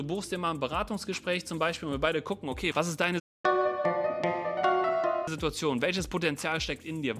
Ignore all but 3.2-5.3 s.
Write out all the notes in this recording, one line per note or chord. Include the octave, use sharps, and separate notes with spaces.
F#4 D5
D5
F3 D5
D#5
F3 D#5
D5
F#5
F#4 F5
E5
F4 D#5